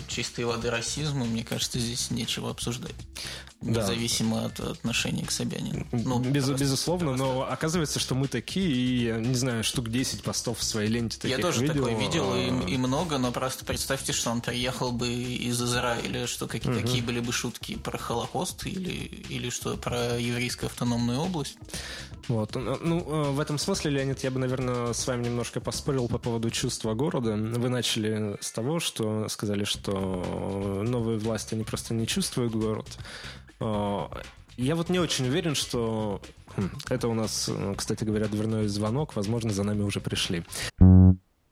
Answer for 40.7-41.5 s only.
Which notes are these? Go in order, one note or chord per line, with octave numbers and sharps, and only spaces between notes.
F#2